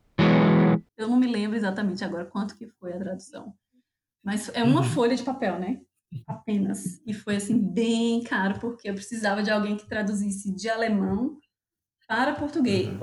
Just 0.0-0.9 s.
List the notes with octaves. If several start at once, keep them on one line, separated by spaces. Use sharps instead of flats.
E3 F#3 G#3 B3